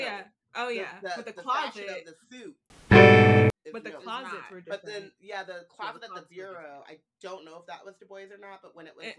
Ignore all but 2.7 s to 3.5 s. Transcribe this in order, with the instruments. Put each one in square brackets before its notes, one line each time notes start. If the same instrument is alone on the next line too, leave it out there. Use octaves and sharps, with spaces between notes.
[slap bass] G#2 B2 [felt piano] G3 F#4 D5 [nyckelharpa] A4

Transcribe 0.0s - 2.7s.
yeah, oh The- yeah, the, but the, the closet, of the suit.